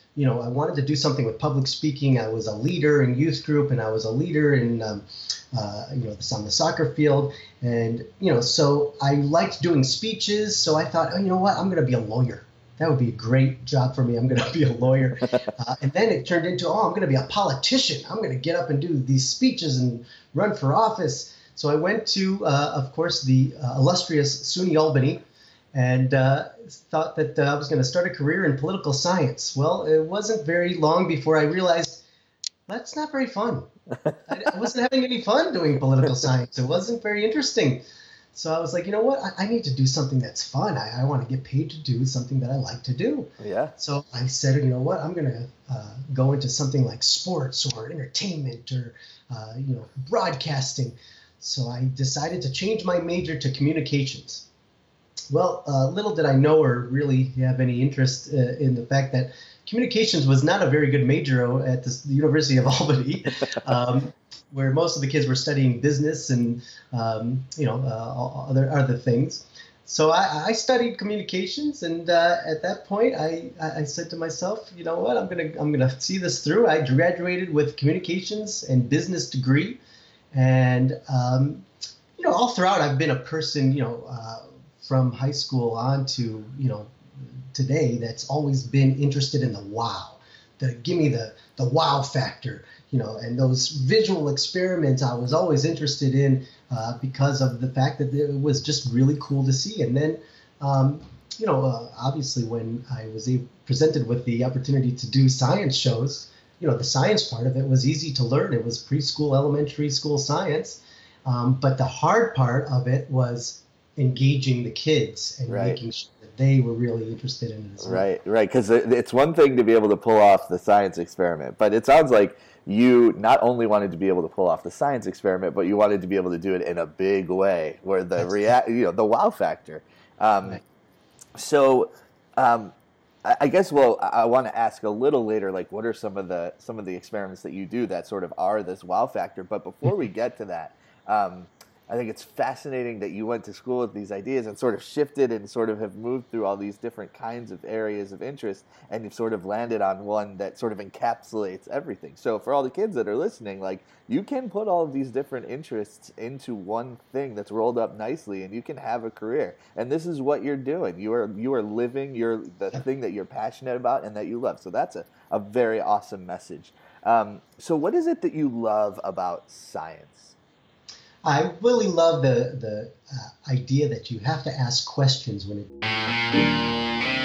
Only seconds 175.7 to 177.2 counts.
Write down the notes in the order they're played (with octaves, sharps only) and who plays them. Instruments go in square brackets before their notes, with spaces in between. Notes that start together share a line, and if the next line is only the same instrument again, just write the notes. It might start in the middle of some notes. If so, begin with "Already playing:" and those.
Already playing: [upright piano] C#2
[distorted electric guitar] A2
A#2
[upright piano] D#2 D3 G3 A#3 D4 [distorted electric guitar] A#2
[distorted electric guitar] B2
C3